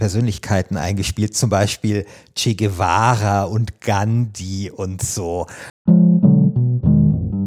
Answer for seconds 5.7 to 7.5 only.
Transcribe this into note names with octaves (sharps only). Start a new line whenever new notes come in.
F3 G#3
B2 D3 F#3 G#3
B2
E2 B2 D#3 G#3
A1 F2
G2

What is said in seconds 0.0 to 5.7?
Persönlichkeiten eingespielt, zum Beispiel Che Guevara und Gandhi und so.